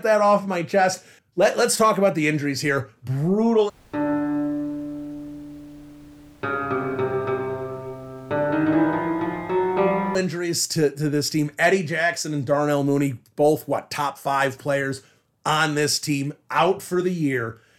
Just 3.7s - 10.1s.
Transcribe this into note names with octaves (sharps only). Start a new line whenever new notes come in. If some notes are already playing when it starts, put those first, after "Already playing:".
D3
C#3
C3
C3
C3
D3
D#3
D#3
E3
F3
F3
F#3
F3 G3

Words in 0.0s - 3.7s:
that off my chest. Let, us talk about the injuries here. Brutal